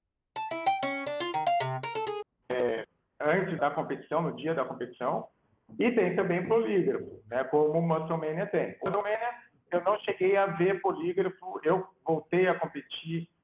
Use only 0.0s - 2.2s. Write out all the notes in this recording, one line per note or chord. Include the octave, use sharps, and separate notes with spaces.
A5
E4
G5
C#4
D4
F4
D#3
F5
C3
A#4
A4
G#4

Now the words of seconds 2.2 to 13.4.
é, antes da competição, no dia da competição. E tem também polígrafo, né, como o Musclemania tem. O Musclemania, eu não cheguei a ver polígrafo, eu voltei a competir